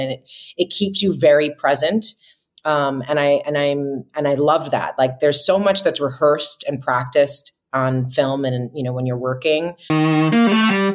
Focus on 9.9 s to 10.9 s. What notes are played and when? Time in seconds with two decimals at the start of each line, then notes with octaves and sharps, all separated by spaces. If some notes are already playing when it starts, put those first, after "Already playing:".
Already playing: D#3
10.33 A#3
10.47 G3
10.52 A3
10.70 G3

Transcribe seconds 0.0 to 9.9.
And it it keeps you very present. Um, and I and I'm and I love that. Like there's so much that's rehearsed and practiced on film and you know when you're working